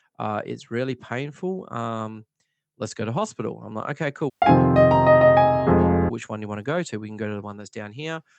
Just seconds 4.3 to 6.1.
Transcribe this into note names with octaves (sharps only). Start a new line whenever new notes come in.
F5
F2 C3 D#3 C4 F4 G#5
D#5
A#5
D#5
D#5
G#5
F1 F2 F3 G#3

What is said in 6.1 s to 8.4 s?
Which one do you want to go to? We can go to the one that's down here,